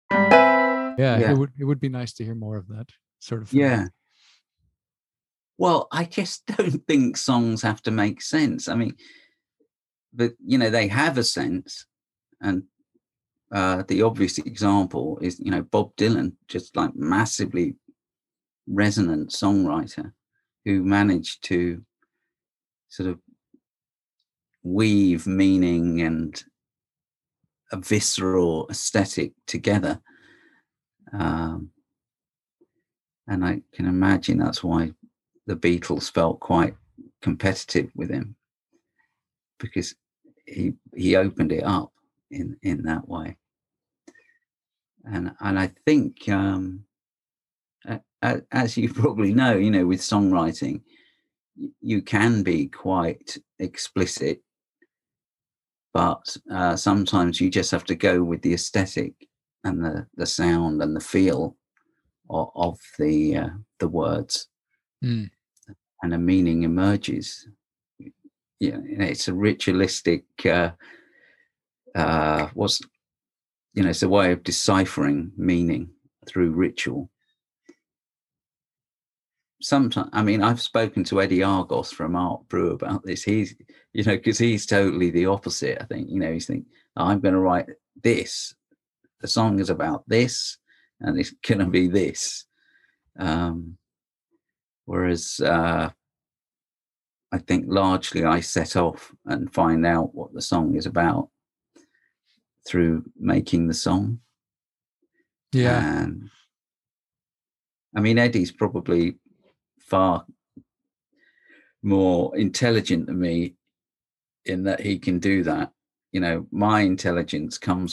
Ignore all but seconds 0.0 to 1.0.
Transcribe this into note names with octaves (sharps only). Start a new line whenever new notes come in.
G#2 G3 B5
C4 B4 E5 G#5